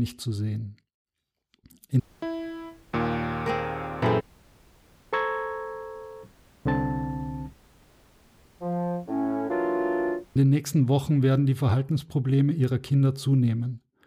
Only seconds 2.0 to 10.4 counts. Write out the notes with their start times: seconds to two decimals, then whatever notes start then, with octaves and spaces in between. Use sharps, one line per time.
2.22 E4
2.93 D#2 A#2
3.46 C4 G#4 A#4
4.02 F#2 A#2 E3 C4 G#4 A4
5.13 A4 C5 A#5 C#6 E6 G#6
6.65 C2 D3 C4 A5
8.61 F3
9.08 A2 C#4
9.49 E3 F#3 A#3 D4 F4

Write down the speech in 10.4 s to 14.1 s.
den nächsten Wochen werden die Verhaltensprobleme ihrer Kinder zunehmen.